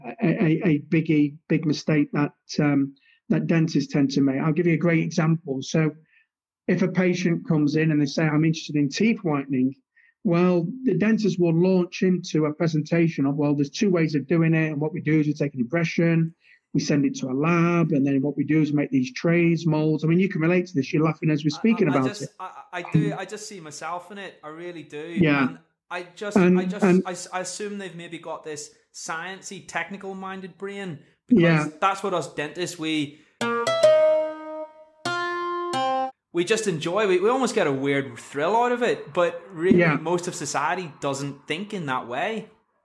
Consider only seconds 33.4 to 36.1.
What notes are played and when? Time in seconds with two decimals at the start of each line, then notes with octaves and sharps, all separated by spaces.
33.41 A#3
33.67 E5
33.83 D#4
35.05 F4
35.73 C4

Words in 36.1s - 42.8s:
we just enjoy. We, we almost get a weird thrill out of it, but really, yeah. most of society doesn't think in that way.